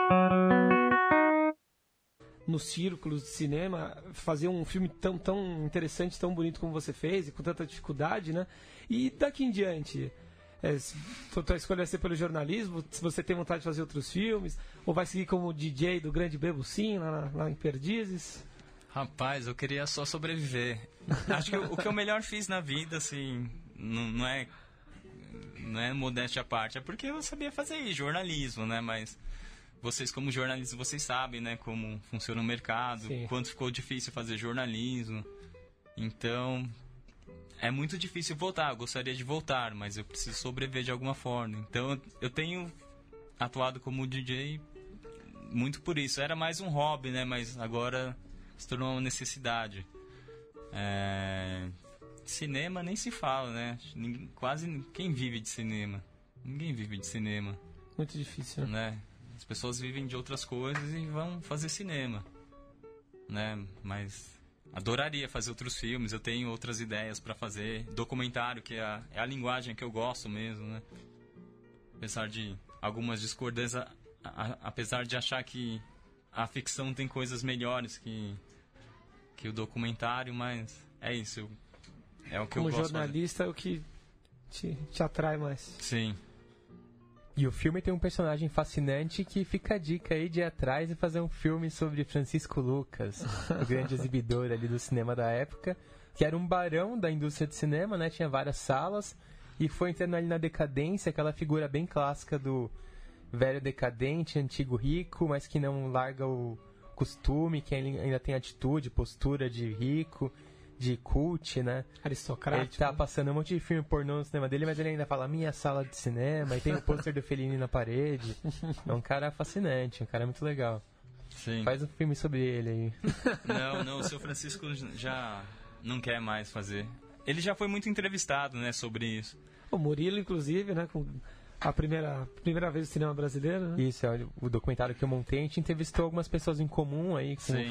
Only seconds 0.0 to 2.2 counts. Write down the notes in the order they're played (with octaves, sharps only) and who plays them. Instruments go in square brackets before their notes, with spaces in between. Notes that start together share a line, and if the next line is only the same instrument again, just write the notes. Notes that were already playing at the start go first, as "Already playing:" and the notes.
Already playing: [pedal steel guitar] F#4
F#3
F#3
B3
F#4
F#4
D#4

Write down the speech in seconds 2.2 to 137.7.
nos círculos de cinema, fazer um filme tão, tão interessante, tão bonito como você fez, e com tanta dificuldade, né? E daqui em diante, é, tua escolha vai ser pelo jornalismo, se você tem vontade de fazer outros filmes, ou vai seguir como DJ do Grande Bebo Sim, lá, lá em Perdizes? Rapaz, eu queria só sobreviver. Acho que o, que eu melhor fiz na vida, assim, não, não é não é modéstia à parte, é porque eu sabia fazer jornalismo, né? Mas vocês como jornalistas, vocês sabem, né, como funciona o mercado, Sim. quanto ficou difícil fazer jornalismo. Então, é muito difícil voltar. Eu gostaria de voltar, mas eu preciso sobreviver de alguma forma. Então, eu tenho atuado como DJ muito por isso. Era mais um hobby, né, mas agora se tornou uma necessidade. É... Cinema nem se fala, né? Quase quem vive de cinema. Ninguém vive de cinema. Muito difícil, né? As pessoas vivem de outras coisas e vão fazer cinema, né? Mas adoraria fazer outros filmes. Eu tenho outras ideias para fazer documentário, que é a, é a linguagem que eu gosto mesmo, né? Apesar de algumas discordâncias, apesar de achar que a ficção tem coisas melhores que que o documentário, mas é isso. É o que Como eu gosto. Como jornalista é o que te, te atrai mais. Sim. E o filme tem um personagem fascinante que fica a dica aí de ir atrás e fazer um filme sobre Francisco Lucas, o grande exibidor ali do cinema da época, que era um barão da indústria de cinema, né? Tinha várias salas e foi entrando ali na decadência, aquela figura bem clássica do velho decadente, antigo rico, mas que não larga o costume, que ainda tem atitude, postura de rico de cult, né? Aristocrático. Ele tá passando um monte de filme pornô no cinema dele, mas ele ainda fala minha sala de cinema e tem o um pôster do Fellini na parede. É um cara fascinante, um cara muito legal. Sim. Faz um filme sobre ele aí. Não, não, o seu Francisco já não quer mais fazer. Ele já foi muito entrevistado, né, sobre isso. O Murilo, inclusive, né, com a primeira, primeira vez no cinema brasileiro, né? Isso, é o documentário que eu montei. A gente entrevistou algumas pessoas em comum aí com Sim.